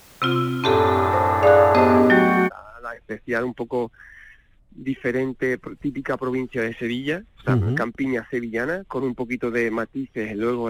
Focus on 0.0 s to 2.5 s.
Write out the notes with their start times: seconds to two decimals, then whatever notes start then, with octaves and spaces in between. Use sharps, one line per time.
0.22 C3 C4 F4
0.64 F#2 A2 C4 D4 G4 A4
1.13 C5
1.43 G#4 D5 F5 F#6
1.75 B3 G4 G#4 C5 D#5 A5
2.10 F#3 A3 F#4 F#5 G5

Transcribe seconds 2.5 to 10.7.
la especial un poco diferente, típica provincia de Sevilla, o sea, campiña sevillana, con un poquito de matices luego